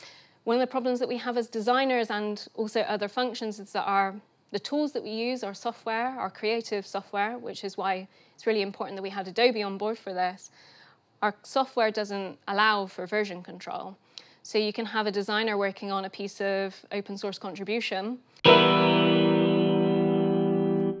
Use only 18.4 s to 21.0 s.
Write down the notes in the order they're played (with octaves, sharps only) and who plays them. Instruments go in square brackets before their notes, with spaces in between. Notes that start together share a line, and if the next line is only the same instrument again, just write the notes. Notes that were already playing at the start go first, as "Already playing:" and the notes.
[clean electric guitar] E3 G3 B3 [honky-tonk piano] E4 A#4 B4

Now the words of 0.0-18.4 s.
One of the problems that we have as designers and also other functions is that our the tools that we use, our software, our creative software, which is why it's really important that we had Adobe on board for this, our software doesn't allow for version control. So you can have a designer working on a piece of open source contribution,